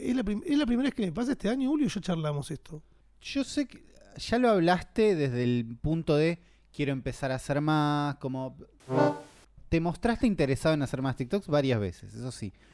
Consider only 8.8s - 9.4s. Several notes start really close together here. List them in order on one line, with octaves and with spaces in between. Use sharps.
C3 D#3 D4